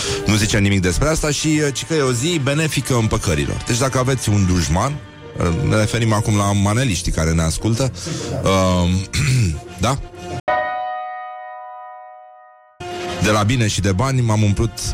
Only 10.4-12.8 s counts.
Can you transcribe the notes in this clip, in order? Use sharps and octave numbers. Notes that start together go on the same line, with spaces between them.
D#5 F#5 B5 A#6